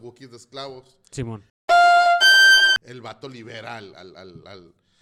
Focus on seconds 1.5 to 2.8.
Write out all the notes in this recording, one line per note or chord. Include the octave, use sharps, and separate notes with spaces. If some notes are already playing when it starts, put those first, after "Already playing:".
F5
G6